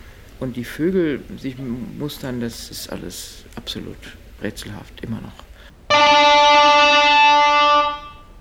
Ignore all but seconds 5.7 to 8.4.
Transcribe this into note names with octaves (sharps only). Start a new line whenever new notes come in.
D5 A5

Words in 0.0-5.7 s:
Und die Vögel sich mustern, das ist alles absolut rätselhaft, immer noch.